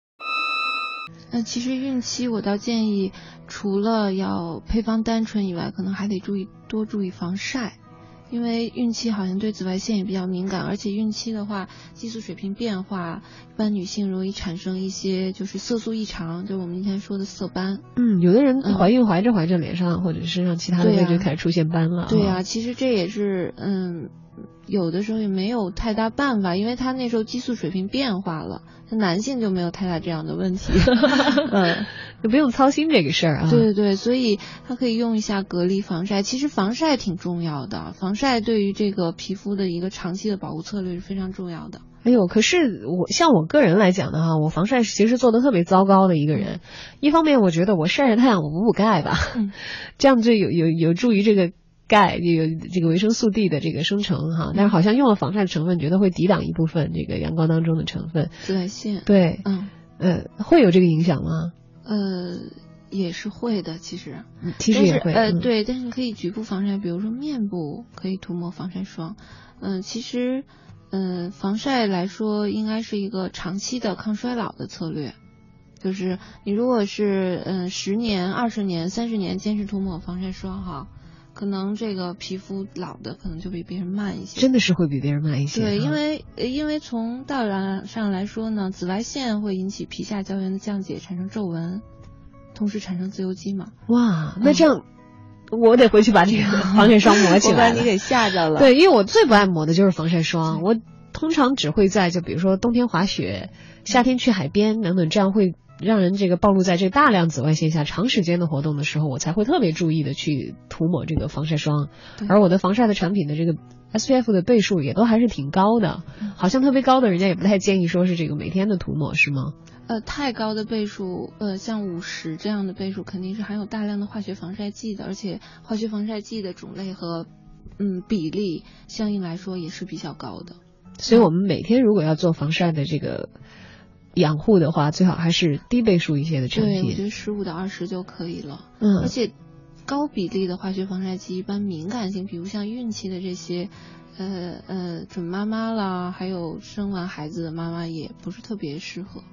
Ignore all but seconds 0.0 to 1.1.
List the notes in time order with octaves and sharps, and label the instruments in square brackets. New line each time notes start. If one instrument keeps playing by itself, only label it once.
[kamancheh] D#6 E6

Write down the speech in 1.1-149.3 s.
那其实孕期我倒建议，除了要配方单纯以外，可能还得注意多注意防晒，因为孕期好像对紫外线也比较敏感，而且孕期的话，激素水平变化，一般女性容易产生一些就是色素异常，就是我们以前说的色斑。嗯，有的人怀孕怀着怀着脸上或者身上其他的位置开始出现斑了。对呀，其实这也是嗯。有的时候也没有太大办法，因为他那时候激素水平变化了，他男性就没有太大这样的问题，嗯，就不用操心这个事儿啊。对对对，所以他可以用一下隔离防晒，其实防晒挺重要的，防晒对于这个皮肤的一个长期的保护策略是非常重要的。哎呦，可是我像我个人来讲的哈，我防晒其实做的特别糟糕的一个人。一方面，我觉得我晒晒太阳，我补补钙吧，这样就有有有助于这个。钙这个这个维生素 D 的这个生成哈，但是好像用了防晒成分，觉得会抵挡一部分这个阳光当中的成分。紫外线。对，嗯，呃，会有这个影响吗？呃，也是会的，其实。其实也会。呃，对，但是可以局部防晒，比如说面部可以涂抹防晒霜。嗯，其实，嗯，防晒来说应该是一个长期的抗衰老的策略，就是你如果是嗯十年、二十年、三十年坚持涂抹防晒霜哈。可能这个皮肤老的可能就比别人慢一些，真的是会比别人慢一些。对，因为因为从道理上来说呢，紫外线会引起皮下胶原的降解，产生皱纹，同时产生自由基嘛。哇，那这样我得回去把这个防晒霜抹起来。把你给吓着了。对，因为我最不爱抹的就是防晒霜，我通常只会在就比如说冬天滑雪、夏天去海边等等，这样会。让人这个暴露在这大量紫外线下长时间的活动的时候，我才会特别注意的去涂抹这个防晒霜。而我的防晒的产品的这个 SPF 的倍数也都还是挺高的，好像特别高的人家也不太建议说是这个每天的涂抹是吗？呃，太高的倍数，呃，像五十这样的倍数肯定是含有大量的化学防晒剂的，而且化学防晒剂的种类和嗯比例相应来说也是比较高的。所以我们每天如果要做防晒的这个。养护的话，最好还是低倍数一些的产品。对，我觉得十五到二十就可以了。嗯，而且高比例的化学防晒剂，一般敏感性，比如像孕期的这些，呃呃，准妈妈啦，还有生完孩子的妈妈，也不是特别适合。